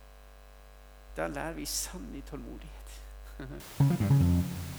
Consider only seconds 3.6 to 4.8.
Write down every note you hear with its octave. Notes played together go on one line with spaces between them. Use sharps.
C#3
F3
G2
C#3
F2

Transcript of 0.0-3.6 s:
da lærer vi sann tålmodighet.